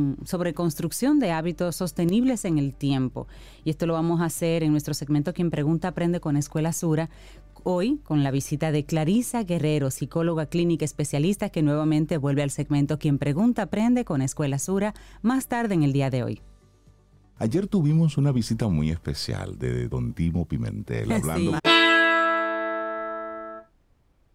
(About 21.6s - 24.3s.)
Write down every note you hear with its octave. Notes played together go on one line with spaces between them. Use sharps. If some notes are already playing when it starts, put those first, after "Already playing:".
A3 E4